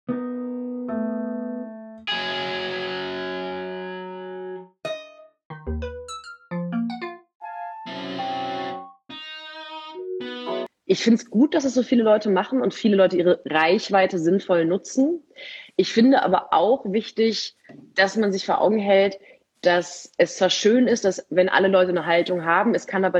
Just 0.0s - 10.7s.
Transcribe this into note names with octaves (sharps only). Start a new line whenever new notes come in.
B3 D#4 A#4
A3
F#3 G#4
D#5
D#3
D#2
B4
E6
F6
F3
A#3
F#5
F4
F5 G#5 A5
F#2 C4 E4
F#2 F#3 G5 C#6
D#4
F#4 A#4
B3 D#4
F#3 G#3 E4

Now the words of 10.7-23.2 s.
ich finde es gut, dass es so viele Leute machen und viele Leute ihre Reichweite sinnvoll nutzen. Ich finde aber auch wichtig, dass man sich vor Augen hält, dass es zwar schön ist, dass wenn alle Leute eine Haltung haben, es kann aber